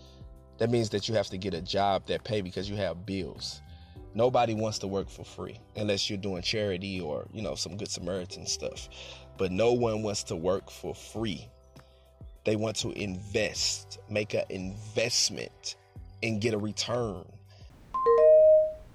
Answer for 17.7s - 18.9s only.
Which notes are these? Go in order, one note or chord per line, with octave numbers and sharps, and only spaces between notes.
C6
A#4
D#5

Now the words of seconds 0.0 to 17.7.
That means that you have to get a job that pay because you have bills. Nobody wants to work for free unless you're doing charity or, you know, some good Samaritan stuff. But no one wants to work for free. They want to invest, make an investment and get a return